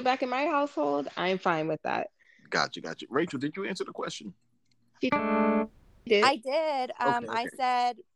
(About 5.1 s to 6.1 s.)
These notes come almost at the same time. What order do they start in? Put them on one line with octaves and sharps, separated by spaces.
D4 G#3 A3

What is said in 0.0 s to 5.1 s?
back in my household, I'm fine with that. Gotcha, gotcha. Rachel, did you answer the question? She